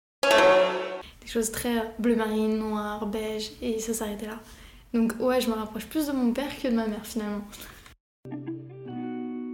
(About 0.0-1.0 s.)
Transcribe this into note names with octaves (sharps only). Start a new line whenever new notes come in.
C#4
A3
F#3